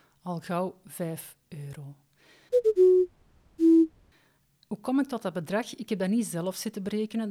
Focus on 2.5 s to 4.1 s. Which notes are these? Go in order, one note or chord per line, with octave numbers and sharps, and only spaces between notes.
B4
A4
F#4
E4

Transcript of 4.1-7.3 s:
Hoe kom ik tot dat bedrag? Ik heb dat niet zelf zitten berekenen.